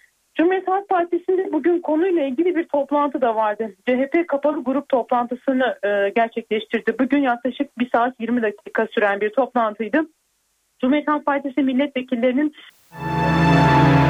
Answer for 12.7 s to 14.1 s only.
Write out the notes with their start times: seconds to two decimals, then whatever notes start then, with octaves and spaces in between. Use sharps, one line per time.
12.90 D#2 C#3 E3 A5
13.54 G#5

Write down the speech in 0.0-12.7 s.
Cumhuriyet Halk Partisi'nde bugün konuyla ilgili bir toplantı da vardı. CHP kapalı grup toplantısını e, gerçekleştirdi. Bugün yaklaşık 1 saat 20 dakika süren bir toplantıydı. Cumhuriyet Halk Partisi milletvekillerinin